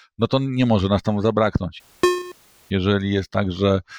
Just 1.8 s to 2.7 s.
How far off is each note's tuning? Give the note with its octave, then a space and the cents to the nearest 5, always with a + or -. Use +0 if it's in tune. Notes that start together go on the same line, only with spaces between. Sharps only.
F4 +45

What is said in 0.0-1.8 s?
no to nie może nas tam zabraknąć.